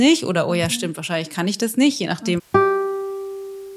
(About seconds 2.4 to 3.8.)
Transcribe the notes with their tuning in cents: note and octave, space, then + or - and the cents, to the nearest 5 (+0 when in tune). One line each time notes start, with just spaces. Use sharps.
G4 -5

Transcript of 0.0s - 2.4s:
nicht oder oh ja, mhm. stimmt, wahrscheinlich kann ich das nicht, je nachdem,